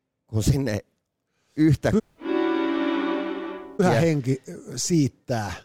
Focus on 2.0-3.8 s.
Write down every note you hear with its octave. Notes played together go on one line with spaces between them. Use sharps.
G3 C#4 D4 E4 F#4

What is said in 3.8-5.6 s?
Pyhä henki siittää.